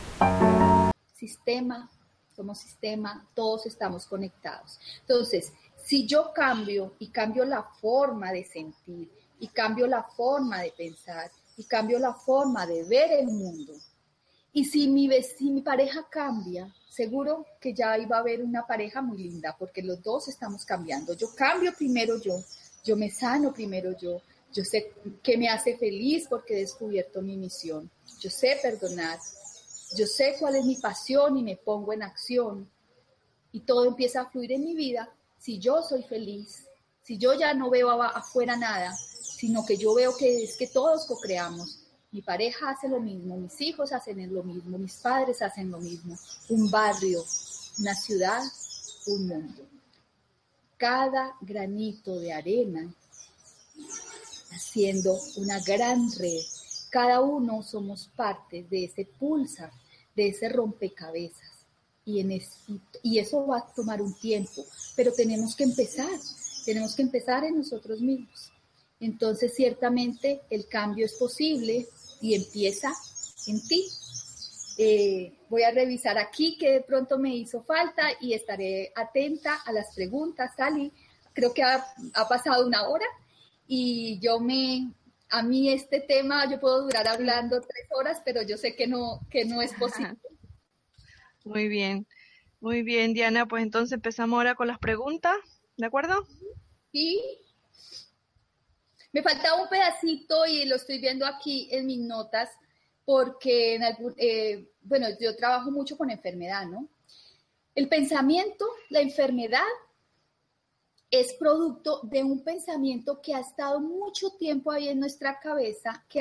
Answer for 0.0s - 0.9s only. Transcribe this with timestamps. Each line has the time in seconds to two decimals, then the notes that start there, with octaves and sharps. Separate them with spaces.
0.21 F#2 G5
0.40 F#3 A3 A5
0.60 F#2 A#5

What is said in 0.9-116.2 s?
sistema, somos sistema, todos estamos conectados. Entonces, si yo cambio y cambio la forma de sentir y cambio la forma de pensar y cambio la forma de ver el mundo, y si mi, pareja cambia, seguro que ya iba a haber una pareja muy linda, porque los dos estamos cambiando. Yo cambio primero yo, yo me sano primero yo, yo sé que me hace feliz porque he descubierto mi misión, yo sé perdonar, yo sé cuál es mi pasión y me pongo en acción. Y todo empieza a fluir en mi vida si yo soy feliz, si yo ya no veo afuera nada, sino que yo veo que es que todos co-creamos mi pareja hace lo mismo, mis hijos hacen lo mismo, mis padres hacen lo mismo. Un barrio, una ciudad, un mundo. Cada granito de arena haciendo una gran red. Cada uno somos parte de ese pulsar, de ese rompecabezas. Y, y eso va a tomar un tiempo, pero tenemos que empezar, tenemos que empezar en nosotros mismos. Entonces, ciertamente el cambio es posible y empieza en ti. Eh, voy a revisar aquí que de pronto me hizo falta y estaré atenta a las preguntas, Sally. Creo que ha, pasado una hora y yo me, a mí este tema, yo puedo durar hablando tres horas, pero yo sé que no, que no es posible. Muy bien, muy bien, Diana. Pues entonces empezamos ahora con las preguntas, ¿de acuerdo? Sí. Me faltaba un pedacito y lo estoy viendo aquí en mis notas porque en algún, eh, bueno, yo trabajo mucho con enfermedad, ¿no? El pensamiento, la enfermedad es producto de un pensamiento que ha estado mucho tiempo ahí en nuestra cabeza, que